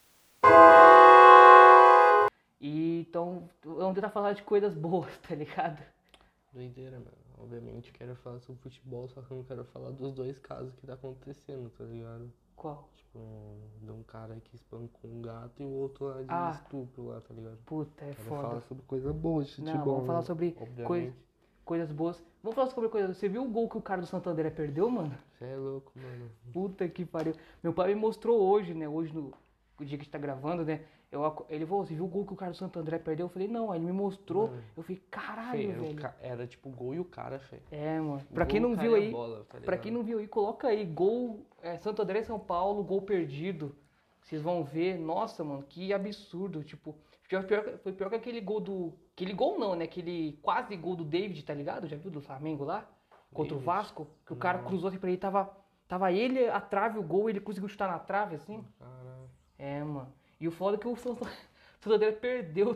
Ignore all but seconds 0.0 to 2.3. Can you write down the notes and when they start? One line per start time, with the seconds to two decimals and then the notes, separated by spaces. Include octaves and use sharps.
0.44 E4 G#4 B4 C5 C6
0.68 F#4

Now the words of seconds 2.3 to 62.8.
E então, vamos tentar falar de coisas boas, tá ligado? Doideira, mano. Obviamente quero falar sobre futebol, só que eu não quero falar dos dois casos que tá acontecendo, tá ligado? Qual? Tipo, de um cara que espancou um gato e o outro lá de Ah. estupro lá, tá ligado? Puta, é Quero foda. falar sobre coisa boa de futebol. Não, vamos falar sobre coisa- coisas boas. Vamos falar sobre coisas. Você viu o gol que o cara do Santander perdeu, mano? Você é louco, mano. Puta que pariu. Meu pai me mostrou hoje, né? Hoje no o dia que a gente tá gravando, né? Eu, ele falou, você viu o gol que o cara do Santo André perdeu? Eu falei, não, aí ele me mostrou. Mano. Eu falei, caralho, Fê, era, o velho. ca- era tipo o gol e o cara, fé. É, mano. O Pra quem não o viu a aí, bola, tá pra quem não viu aí, coloca aí, gol, é, Santo André São Paulo, gol perdido. Vocês vão ver, nossa, mano, que absurdo. Tipo, pior, pior- foi pior que aquele gol do. Aquele gol não, né? Aquele quase gol do David, tá ligado? Já viu do Flamengo lá? Contra o David? Vasco? Que o cara cruzou assim pra ele, tava. Tava ele, a trave, o gol, ele conseguiu chutar na trave, assim. Caralho. É, mano. E o foda é que o Santander perdeu,